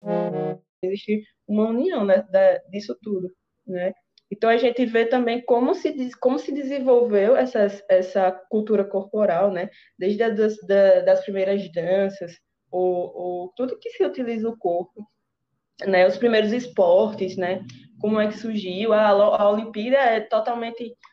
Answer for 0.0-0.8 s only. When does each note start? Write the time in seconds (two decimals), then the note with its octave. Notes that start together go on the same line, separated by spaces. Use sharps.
0.04 F3 G#3
0.27 D#3 F#3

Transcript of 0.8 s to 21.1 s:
existe uma união né, da, disso tudo, né? Então a gente vê também como se, como se desenvolveu essa, essa cultura corporal, né? Desde as das, das primeiras danças, ou tudo que se utiliza o corpo, né? Os primeiros esportes, né? como é que surgiu, a, a Olimpíada é totalmente